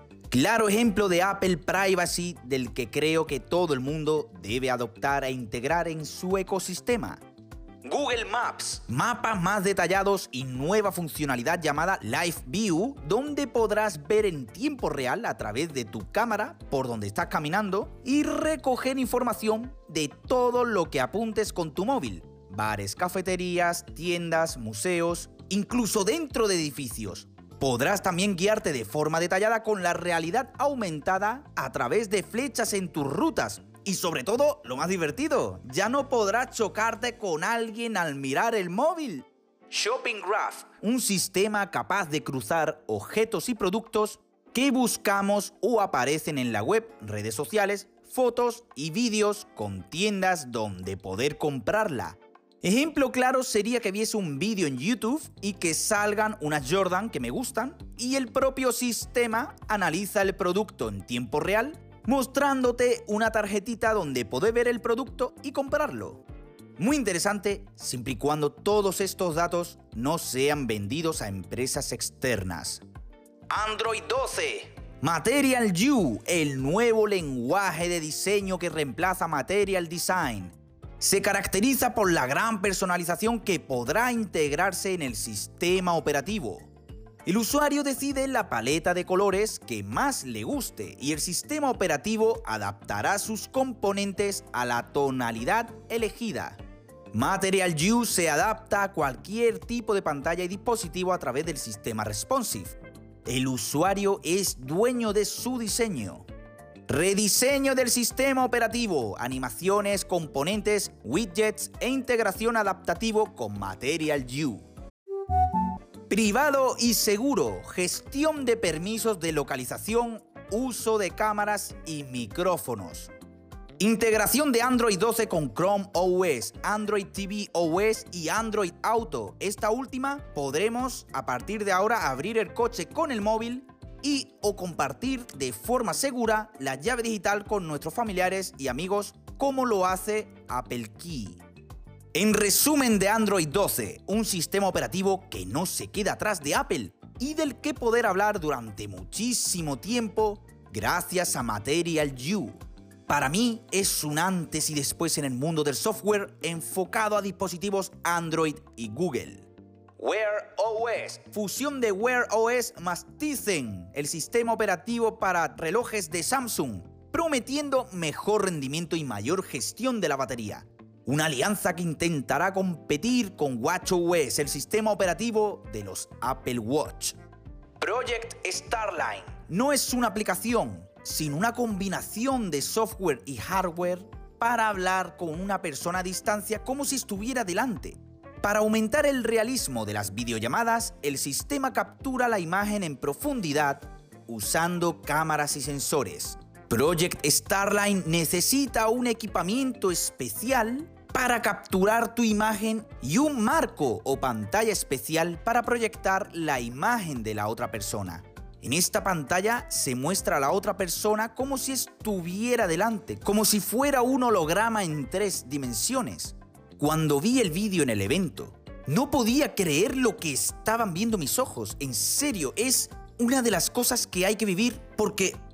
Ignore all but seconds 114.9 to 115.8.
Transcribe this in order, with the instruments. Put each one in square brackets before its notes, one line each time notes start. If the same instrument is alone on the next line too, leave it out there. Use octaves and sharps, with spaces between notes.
[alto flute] G4
[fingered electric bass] E2 [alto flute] F#5
[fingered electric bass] F#3 A#3 [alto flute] A5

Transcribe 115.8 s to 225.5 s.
Privado y seguro, gestión de permisos de localización, uso de cámaras y micrófonos. Integración de Android 12 con Chrome OS, Android TV OS y Android Auto. Esta última podremos a partir de ahora abrir el coche con el móvil y o compartir de forma segura la llave digital con nuestros familiares y amigos como lo hace Apple Key. En resumen de Android 12, un sistema operativo que no se queda atrás de Apple y del que poder hablar durante muchísimo tiempo gracias a Material You. Para mí es un antes y después en el mundo del software enfocado a dispositivos Android y Google. Wear OS, fusión de Wear OS más Tizen, el sistema operativo para relojes de Samsung, prometiendo mejor rendimiento y mayor gestión de la batería. Una alianza que intentará competir con WatchOS, el sistema operativo de los Apple Watch. Project Starline no es una aplicación, sino una combinación de software y hardware para hablar con una persona a distancia como si estuviera delante. Para aumentar el realismo de las videollamadas, el sistema captura la imagen en profundidad usando cámaras y sensores. Project Starline necesita un equipamiento especial para capturar tu imagen y un marco o pantalla especial para proyectar la imagen de la otra persona. En esta pantalla se muestra a la otra persona como si estuviera delante, como si fuera un holograma en tres dimensiones. Cuando vi el vídeo en el evento, no podía creer lo que estaban viendo mis ojos. En serio, es una de las cosas que hay que vivir porque